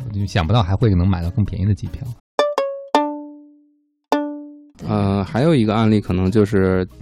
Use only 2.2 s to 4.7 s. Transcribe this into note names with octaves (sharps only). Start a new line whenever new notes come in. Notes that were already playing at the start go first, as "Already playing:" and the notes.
D5
C#5
D4
D4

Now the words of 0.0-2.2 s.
就想不到还会能买到更便宜的机票。